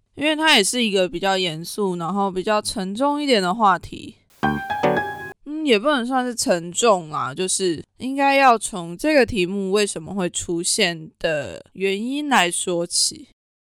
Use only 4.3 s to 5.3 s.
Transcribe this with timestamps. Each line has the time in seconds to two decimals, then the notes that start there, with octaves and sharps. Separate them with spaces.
4.43 D2 G5 G6
4.70 G#5 G#6
4.83 D3 F#3 B3 D4
4.97 G#5 G#6